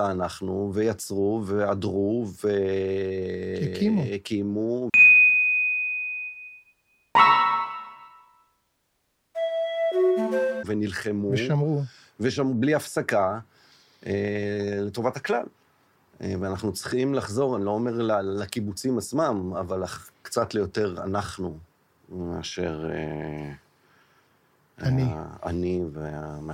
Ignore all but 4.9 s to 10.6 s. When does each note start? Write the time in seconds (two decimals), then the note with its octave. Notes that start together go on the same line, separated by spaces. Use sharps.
4.94 D#7
7.15 A#5 B5 C#6 E6
9.35 E5
9.93 F#4
10.17 A3
10.32 C5